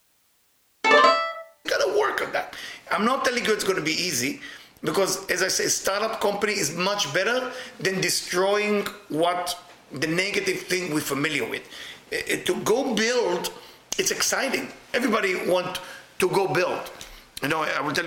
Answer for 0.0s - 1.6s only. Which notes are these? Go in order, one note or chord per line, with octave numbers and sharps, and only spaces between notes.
A4
D5
C5
E5